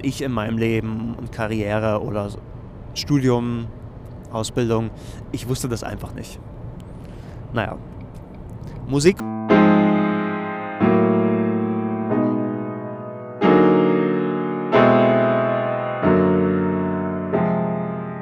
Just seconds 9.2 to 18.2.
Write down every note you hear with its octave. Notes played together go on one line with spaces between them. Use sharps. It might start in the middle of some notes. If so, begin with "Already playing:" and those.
Already playing: A2
G#2 F3 G#3 C4 D#4
A2 F#3 A#3
B2 G#3 B3 D#4
D3 F#3 A#3 D#4 G#4
B2 G#3 C4 E4 A4
F#2 D3 F#3 A#3
C3 F3 G#3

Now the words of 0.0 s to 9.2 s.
ich in meinem Leben und Karriere oder Studium, Ausbildung. Ich wusste das einfach nicht. Naja, Musik